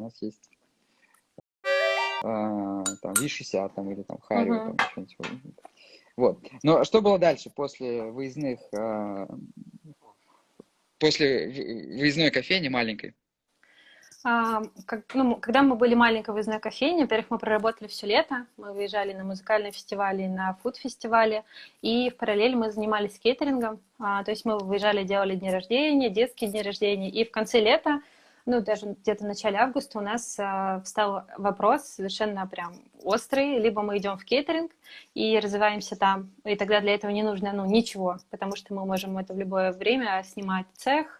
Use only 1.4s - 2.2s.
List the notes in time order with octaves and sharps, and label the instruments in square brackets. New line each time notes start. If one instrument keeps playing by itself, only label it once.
[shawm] G4 [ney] C#5
[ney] E5
A#5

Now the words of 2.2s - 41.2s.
там Ви-60 там, или там Харри, uh-huh. там что-нибудь. Вот. Но что было дальше после выездных, э, после выездной кофейни маленькой? А, как, ну, когда мы были маленькой выездной кофейней, во-первых, мы проработали все лето, мы выезжали на музыкальные фестивали, на фуд-фестивали, и в параллель мы занимались кейтерингом, а, то есть мы выезжали, делали дни рождения, детские дни рождения, и в конце лета ну, даже где-то в начале августа у нас э, встал вопрос совершенно прям острый. Либо мы идем в кейтеринг и развиваемся там, и тогда для этого не нужно, ну, ничего, потому что мы можем это в любое время снимать цех